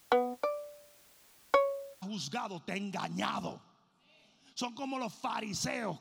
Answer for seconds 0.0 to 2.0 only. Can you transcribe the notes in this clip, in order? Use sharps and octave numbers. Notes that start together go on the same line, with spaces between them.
B3
D5
C#5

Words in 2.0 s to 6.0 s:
juzgado, te ha engañado. Son como los fariseos